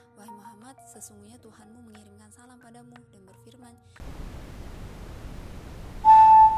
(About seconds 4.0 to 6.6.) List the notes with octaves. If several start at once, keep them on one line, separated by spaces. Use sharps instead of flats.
A5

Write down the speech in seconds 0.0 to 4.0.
Wahai Muhammad sesungguhnya Tuhanmu mengirimkan salam padamu Dan berfirman